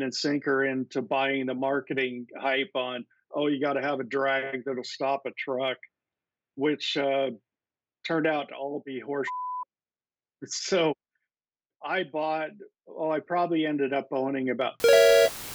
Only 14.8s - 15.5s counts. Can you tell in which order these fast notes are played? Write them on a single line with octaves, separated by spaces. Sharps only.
A#4 C#5 E5